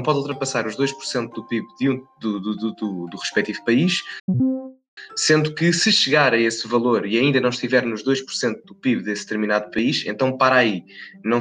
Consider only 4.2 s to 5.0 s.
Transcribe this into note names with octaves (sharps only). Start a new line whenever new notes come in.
F#3
B2
C4